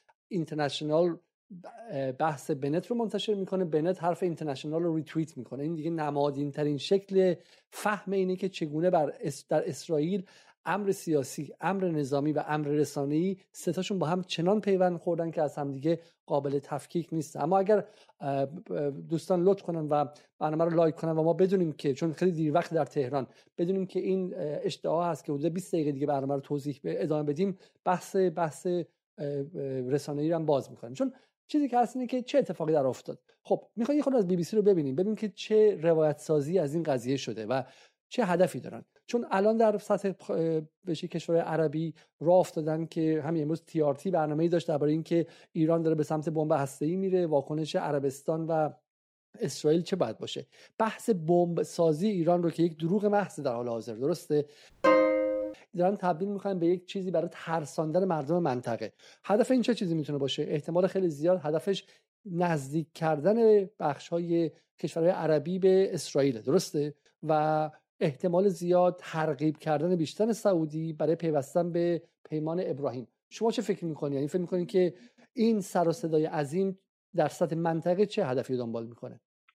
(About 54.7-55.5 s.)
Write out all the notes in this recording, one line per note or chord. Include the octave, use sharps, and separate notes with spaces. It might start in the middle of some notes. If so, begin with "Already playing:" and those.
D#4 C5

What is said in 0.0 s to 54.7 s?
اینترنشنال بحث بنت رو منتشر می‌کنه. بنت حرف اینترنشنال رو ریتویت می‌کنه. این دیگه نمادین ترین شکل فهم اینه که چگونه بر در اسرائیل امر سیاسی امر نظامی و امر رسانه‌ای ستاشون با هم چنان پیوند خوردن که از همدیگه قابل تفکیک نیست. اما اگر دوستان لطف کنن و برنامه رو لایک کنن و ما بدونیم که چون خیلی دیر وقت در تهران بدونیم که این اشتها هست که حدود 20 دقیقه دیگه برنامه رو توضیح ادامه بدیم بحث بحث رسانه‌ای رو هم باز می‌کنیم. چون چیزی که هست اینه که چه اتفاقی در افتاد. خب می‌خوایم یه خود از بی بی سی رو ببینیم ببینیم که چه روایت سازی از این قضیه شده و چه هدفی دارن. چون الان در سطح بشه کشور عربی راه افتادن که همین امروز تیارتی برنامه‌ای داشت درباره اینکه ایران داره به سمت بمب هسته‌ای میره واکنش عربستان و اسرائیل چه باید باشه. بحث بمب سازی ایران رو که یک دروغ محض در حال حاضر درسته؟